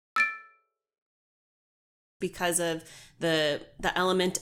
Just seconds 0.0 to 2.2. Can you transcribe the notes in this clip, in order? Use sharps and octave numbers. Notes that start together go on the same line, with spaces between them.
E6 A6 D7